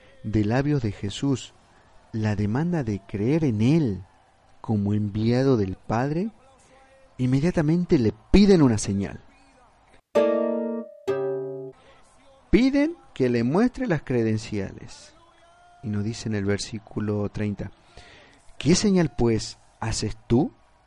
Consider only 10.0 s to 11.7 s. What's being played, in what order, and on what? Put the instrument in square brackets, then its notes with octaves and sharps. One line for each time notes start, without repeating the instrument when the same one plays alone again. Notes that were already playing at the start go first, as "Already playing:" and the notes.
[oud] A#3 E4 A4 [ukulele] D5 D#5
[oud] C#3 G4 E5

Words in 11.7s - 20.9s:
Piden que le muestre las credenciales. Y nos dice en el versículo 30, ¿qué señal pues haces tú